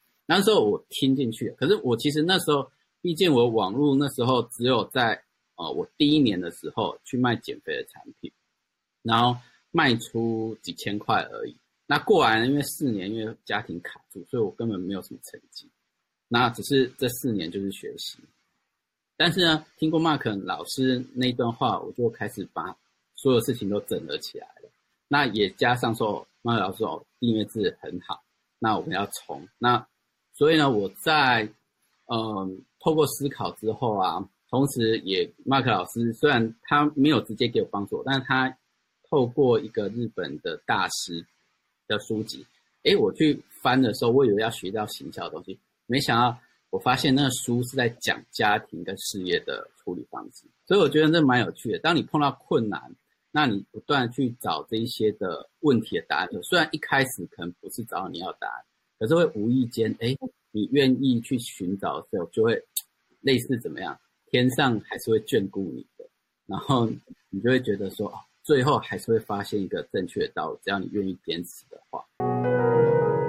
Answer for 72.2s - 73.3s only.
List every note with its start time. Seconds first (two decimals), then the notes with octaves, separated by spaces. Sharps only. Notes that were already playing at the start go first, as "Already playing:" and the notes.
Already playing: B2 F#3 B3 F#4 G#4
72.44 B4
72.59 A#4
72.73 C#3 E3 G#3 A#4
72.87 B4
73.01 G#4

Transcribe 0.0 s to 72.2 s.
那时候我听进去，可是我其实那时候，毕竟我网络那时候只有在。呃，我第一年的时候去卖减肥的产品，然后卖出几千块而已。那过来，因为四年，因为家庭卡住，所以我根本没有什么成绩。那只是这四年就是学习。但是呢，听过 Mark 老师那段话，我就开始把 所有事情都整合起来了。那也加上说，Mark 老师说订阅制很好，那我们要从。那所以呢，我在嗯、透过思考之后啊。同时，也 Mark 老师虽然他没有直接给我帮助，但是他 透过一个日本的大师的书籍，诶，我去翻的时候，我以为要学到行销的东西，没想到我发现那个书是在讲家庭跟事业的处理方式，所以我觉得这蛮有趣的。当你碰到困难，那你不断去找这一些的问题的答案，虽然一开始可能不是找你要答案，可是会无意间，诶，你愿意去寻找的时候，就会类似怎么样？天上还是会眷顾你的，然后你就会觉得说，哦，最后还是会发现一个正确的道路，只要你愿意坚持的话。